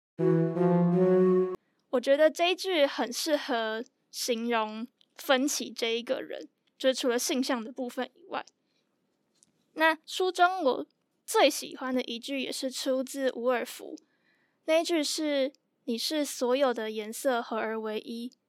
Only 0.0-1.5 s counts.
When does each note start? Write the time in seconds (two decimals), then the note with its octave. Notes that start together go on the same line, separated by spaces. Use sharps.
0.19 E3 F#4
0.56 F3 F#4
0.93 F#3 F#4